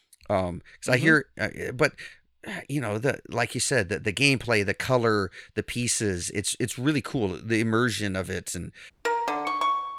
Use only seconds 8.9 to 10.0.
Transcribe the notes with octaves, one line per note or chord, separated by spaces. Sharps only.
A#4
D3
C#6
C#6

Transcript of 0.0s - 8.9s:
Um, because I Mhm. hear, uh, but you know the like you said the, the gameplay the color the pieces it's it's really cool the immersion of it and